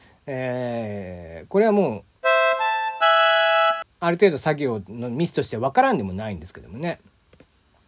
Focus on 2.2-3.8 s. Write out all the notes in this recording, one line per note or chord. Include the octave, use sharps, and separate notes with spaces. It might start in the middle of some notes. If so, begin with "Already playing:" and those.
C5 E5
A5
E5 G#5 E6 F#6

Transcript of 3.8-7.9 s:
ある程度作業のミスとして分からんでもないんですけどもね。